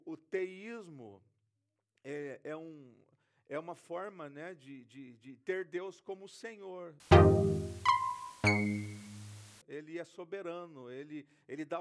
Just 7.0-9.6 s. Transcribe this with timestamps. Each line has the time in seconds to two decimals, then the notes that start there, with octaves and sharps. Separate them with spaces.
7.11 F2 G#2 D#3 F4 G4 D#5
7.85 B5 C6
8.44 G#2 C7 C#7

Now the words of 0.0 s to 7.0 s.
o, o teísmo é, é, um, é uma forma né, de, de, de, ter Deus como Senhor.